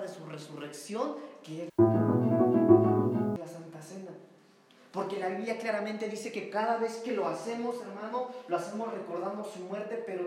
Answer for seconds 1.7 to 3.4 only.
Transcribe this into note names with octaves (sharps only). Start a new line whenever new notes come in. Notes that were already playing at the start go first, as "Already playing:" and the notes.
A2
E3 G#3
B2
A3
E4
B2 F#4
G#3 E4
A2 F#4
G#3 F#4
B2
G#3